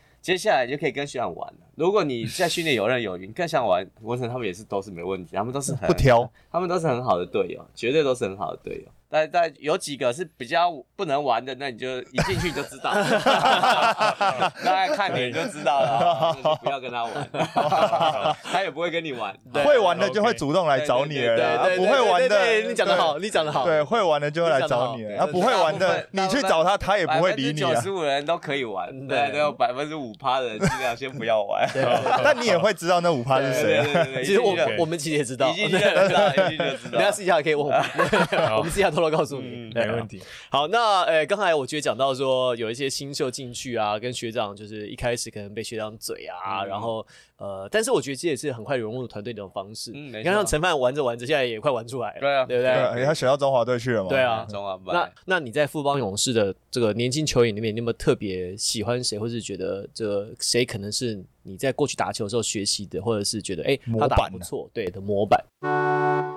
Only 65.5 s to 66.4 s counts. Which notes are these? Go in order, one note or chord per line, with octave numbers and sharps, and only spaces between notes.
D3 F#4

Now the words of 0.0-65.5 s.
接下来就可以跟学长玩了。如果你在训练游刃有余，你更想玩，文成他们也是都是没问题，他们都是很不挑，他们都是很好的队友，绝对都是很好的队友。但但有几个是比较不能玩的，那你就一进去就知道， 大概看脸就知道了，不要跟他玩，他也不会跟你玩。会玩的就会主动来找你了，不会玩对对对的，你讲的好，你讲的好，对，会玩的就会来找你了，啊，不会玩的，你去找他，他也不会理你啊九十。五人都可以玩，对对，都有百分之五趴的人尽量先不要玩。但你也会知道那五趴是谁其实我我们其实也知道，一进去就知道，一进去就知道人家。私底下可以问我们，我们私底下都偷偷告诉你，没问题。好，那呃，刚才我觉得讲到说有一些新秀进去啊，跟学长就是一开始可能被学长嘴啊，嗯然后呃，但是我觉得这也是很快融入团队的一种方式。嗯你看像陈范玩着玩着，现在也快玩出来了，对啊对不对，对？他选到中华队去了嘛？对啊中华那班。那你在富邦勇士的这个年轻球员里面，你有没有特别喜欢谁，或是觉得这个谁可能是你在过去打球的时候学习的，或者是觉得哎、他打不错，对的模板？